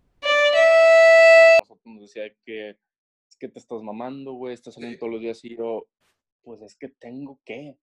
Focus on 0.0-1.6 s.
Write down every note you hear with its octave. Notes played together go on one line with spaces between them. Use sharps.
D5
E5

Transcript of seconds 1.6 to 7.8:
nosotros nos decía que es que te estás mamando, güey, estás saliendo todos los días y yo, pues es que tengo que,